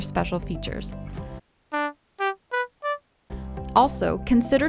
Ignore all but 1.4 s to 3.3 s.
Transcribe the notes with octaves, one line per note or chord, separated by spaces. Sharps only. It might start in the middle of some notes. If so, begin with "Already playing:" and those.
D4
G4
B4
D5